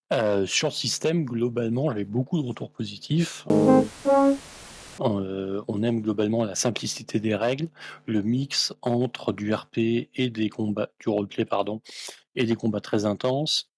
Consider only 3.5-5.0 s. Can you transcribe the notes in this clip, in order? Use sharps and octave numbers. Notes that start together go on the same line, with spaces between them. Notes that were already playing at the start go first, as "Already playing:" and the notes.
Already playing: G#2 D#3 A3
C4
C#4